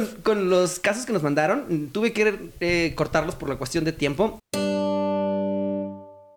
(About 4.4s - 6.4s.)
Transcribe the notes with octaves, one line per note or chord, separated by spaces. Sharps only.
G2 D4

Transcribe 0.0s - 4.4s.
con los casos que nos mandaron. Tuve que eh, cortarlos por la cuestión de tiempo.